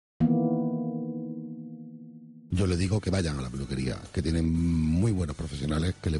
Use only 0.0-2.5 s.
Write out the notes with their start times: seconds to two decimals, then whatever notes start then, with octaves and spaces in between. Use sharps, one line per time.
0.20 D#3 E3 A#3 B3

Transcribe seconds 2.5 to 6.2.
yo les digo que vayan a la peluquería, que tienen muy buenos profesionales que le